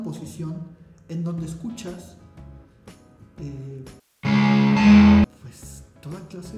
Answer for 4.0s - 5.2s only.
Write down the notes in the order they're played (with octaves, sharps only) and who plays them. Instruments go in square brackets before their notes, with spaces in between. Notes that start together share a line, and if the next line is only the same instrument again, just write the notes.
[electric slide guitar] C#3 G#3
[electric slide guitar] E2 A5 [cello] G#3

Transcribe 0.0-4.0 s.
posición en donde escuchas, eh,